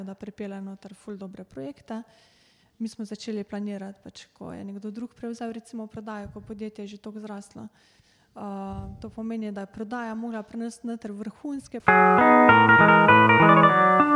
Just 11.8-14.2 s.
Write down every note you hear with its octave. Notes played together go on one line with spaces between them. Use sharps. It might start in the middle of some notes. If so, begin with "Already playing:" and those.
F#3 G#4
B3 D#4
A2 A#4
A#4
E3 G#3
A#4
A2 B4
A#4
E3 G#3
D5
C#5
D5
F#3
D4